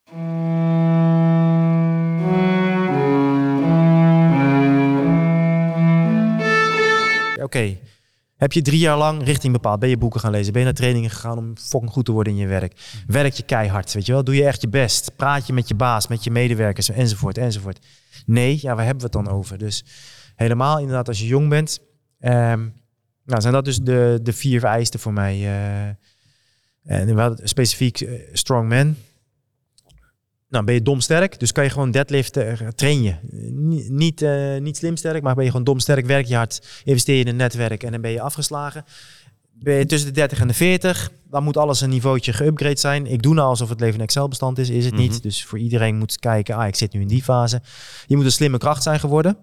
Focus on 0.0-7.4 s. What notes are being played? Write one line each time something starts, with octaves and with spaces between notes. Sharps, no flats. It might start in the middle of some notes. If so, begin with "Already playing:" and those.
E3
F#3
C#3
E3
C#3
E3
E3
A3
A4
A4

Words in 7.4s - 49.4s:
Oké. Heb je drie jaar lang richting bepaald? Ben je boeken gaan lezen? Ben je naar trainingen gegaan om fucking goed te worden in je werk? Werk je keihard, weet je wel? Doe je echt je best? Praat je met je baas, met je medewerkers, enzovoort, enzovoort. Nee, ja, waar hebben we het dan over? Dus helemaal inderdaad als je jong bent. ehm, nou, zijn dat dus de, de vier vereisten voor mij. eh en specifiek eh, strong man. Nou, ben je domsterk, dus kan je gewoon deadliften, eh, train je. Ni- niet, eh, niet slim sterk, maar ben je gewoon domsterk, werk je hard, investeer je in een netwerk en dan ben je afgeslagen. ben je tussen de 30 en de 40, dan moet alles een niveautje geüpgrade zijn. Ik doe nou alsof het leven een Excel-bestand is, is het Mhm. niet. Dus voor iedereen moet kijken, ah, ik zit nu in die fase. Je moet een slimme kracht zijn geworden.